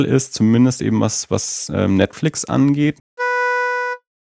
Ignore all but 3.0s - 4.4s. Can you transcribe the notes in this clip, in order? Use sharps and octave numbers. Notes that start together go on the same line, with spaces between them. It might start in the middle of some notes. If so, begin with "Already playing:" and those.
B4